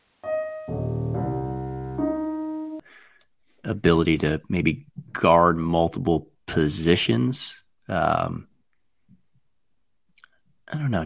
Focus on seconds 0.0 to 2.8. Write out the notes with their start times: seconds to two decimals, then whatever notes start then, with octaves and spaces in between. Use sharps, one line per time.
0.24 D#5
0.68 D#1
1.14 C2
1.98 D#4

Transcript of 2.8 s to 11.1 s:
ability to maybe guard multiple positions. Um, I don't know.